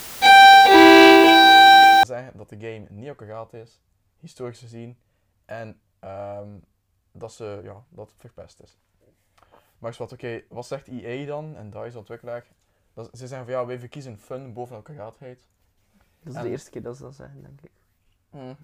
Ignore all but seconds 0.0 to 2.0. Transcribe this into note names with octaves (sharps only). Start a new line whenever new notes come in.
G5
E4 G4
G5